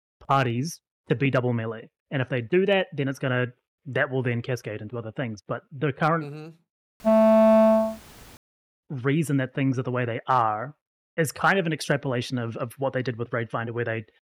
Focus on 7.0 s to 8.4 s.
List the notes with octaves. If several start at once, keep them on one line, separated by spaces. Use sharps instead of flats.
A3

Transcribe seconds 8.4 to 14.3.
reason that things are the way they are is kind of an extrapolation of, of what they did with Raid Finder, where they